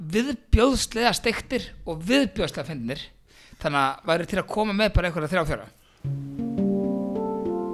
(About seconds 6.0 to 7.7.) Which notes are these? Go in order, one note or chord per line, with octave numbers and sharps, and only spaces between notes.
C#3
A#3
G3
C4
A4
F4